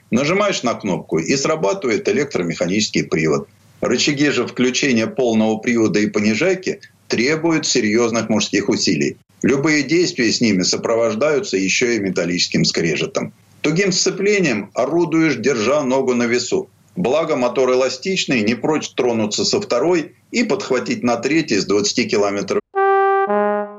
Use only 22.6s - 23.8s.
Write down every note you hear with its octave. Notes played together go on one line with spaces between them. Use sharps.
G4
G#3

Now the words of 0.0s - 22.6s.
Нажимаешь на кнопку и срабатывает электромеханический привод. Рычаги же включения полного привода и понижайки требуют серьезных мужских усилий. Любые действия с ними сопровождаются еще и металлическим скрежетом. Тугим сцеплением орудуешь, держа ногу на весу. Благо мотор эластичный, не прочь тронуться со второй и подхватить на третий с 20 км